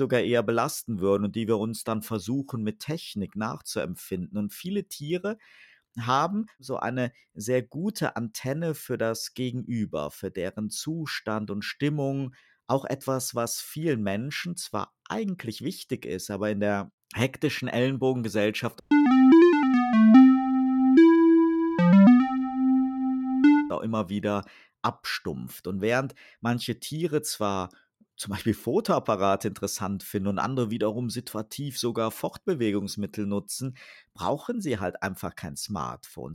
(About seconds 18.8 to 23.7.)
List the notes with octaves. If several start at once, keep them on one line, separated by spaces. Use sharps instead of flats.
D4
B3
C4
E4
F4
D4
C4
B3
A3
C4
E4
F3
G3
B3
C4
D4